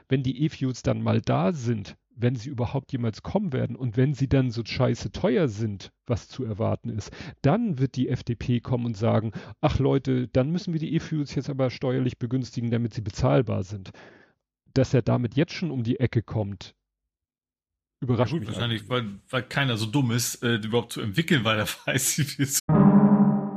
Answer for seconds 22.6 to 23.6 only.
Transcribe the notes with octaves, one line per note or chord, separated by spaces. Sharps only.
D3 D#3 G3 G#3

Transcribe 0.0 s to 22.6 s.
wenn die E-Fuels dann mal da sind, wenn sie überhaupt jemals kommen werden und wenn sie dann so scheiße teuer sind, was zu erwarten ist, dann wird die FDP kommen und sagen, ach Leute, dann müssen wir die E-Fuels jetzt aber steuerlich begünstigen, damit sie bezahlbar sind. Dass er damit jetzt schon um die Ecke kommt, überrascht Gut, mich. wahrscheinlich, weil, weil keiner so dumm ist, äh, die überhaupt zu entwickeln, weil er weiß, wie willst